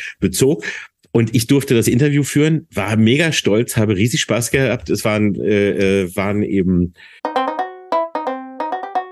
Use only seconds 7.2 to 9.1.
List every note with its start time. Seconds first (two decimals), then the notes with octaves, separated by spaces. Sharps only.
7.25 D#4
7.36 C4
7.48 D#4
7.59 F#4
7.92 E4
8.15 D#4
8.27 C4
8.60 D#4
8.72 F#4
8.83 G4
8.95 F#4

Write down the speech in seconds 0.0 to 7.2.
bezog Und ich durfte das Interview führen, war mega stolz, habe riesig Spaß gehabt. Es waren, äh, äh waren eben